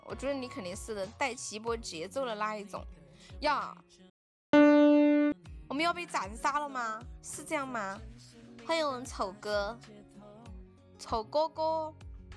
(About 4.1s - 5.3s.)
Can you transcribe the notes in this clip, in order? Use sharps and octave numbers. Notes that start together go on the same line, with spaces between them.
D4